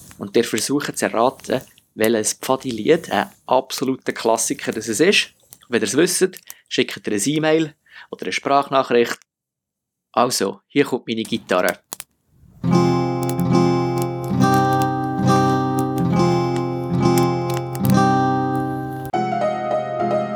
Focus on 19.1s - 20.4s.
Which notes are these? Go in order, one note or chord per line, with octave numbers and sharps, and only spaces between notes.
C3 F3 G#3 F#5
F5
D#5
D#5
C3 F3 G#3 F5
D#5